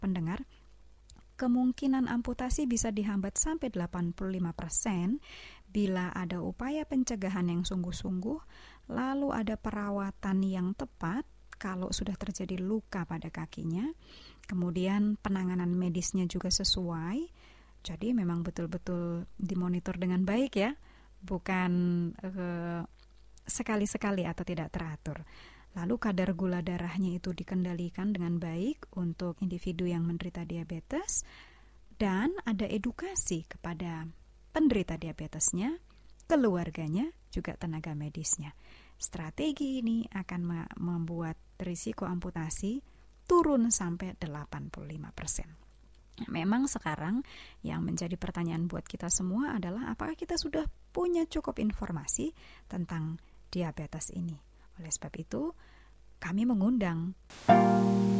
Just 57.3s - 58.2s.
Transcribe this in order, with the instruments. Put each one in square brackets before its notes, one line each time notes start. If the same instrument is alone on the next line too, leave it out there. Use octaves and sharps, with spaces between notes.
[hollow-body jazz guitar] A#2 G3 A#3 F4 F5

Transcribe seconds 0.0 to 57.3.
pendengar kemungkinan amputasi bisa dihambat sampai 85% bila ada upaya pencegahan yang sungguh-sungguh, lalu ada perawatan yang tepat kalau sudah terjadi luka pada kakinya, kemudian penanganan medisnya juga sesuai. Jadi memang betul-betul dimonitor dengan baik ya, bukan uh, sekali-sekali atau tidak teratur. Lalu kadar gula darahnya itu dikendalikan dengan baik untuk individu yang menderita diabetes dan ada edukasi kepada penderita diabetesnya, keluarganya, juga tenaga medisnya. Strategi ini akan membuat risiko amputasi turun sampai 85 persen. Memang sekarang yang menjadi pertanyaan buat kita semua adalah apakah kita sudah punya cukup informasi tentang diabetes ini. Oleh sebab itu, kami mengundang